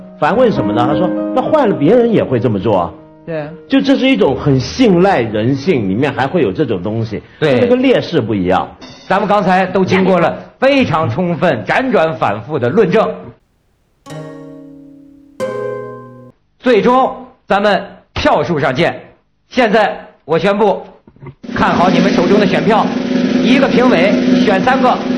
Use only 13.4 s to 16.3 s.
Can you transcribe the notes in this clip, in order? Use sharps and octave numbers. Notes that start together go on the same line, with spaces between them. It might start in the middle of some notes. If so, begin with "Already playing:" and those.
D#3 C#4
B2 G#3 C5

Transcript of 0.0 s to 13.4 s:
反问什么呢？他说，那坏了别人也会这么做啊。对，就这是一种很信赖人性，里面还会有这种东西。对，这个劣势不一样。咱们刚才都经过了非常充分、辗转反复的论证，